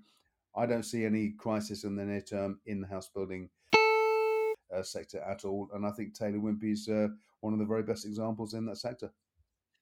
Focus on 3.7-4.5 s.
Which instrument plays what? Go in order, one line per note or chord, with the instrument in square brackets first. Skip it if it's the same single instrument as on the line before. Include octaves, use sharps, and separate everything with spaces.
[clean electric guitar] A4